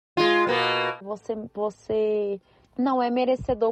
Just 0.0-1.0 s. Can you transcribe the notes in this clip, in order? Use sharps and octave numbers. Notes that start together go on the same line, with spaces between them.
G#3 F4
B2 A#3 B3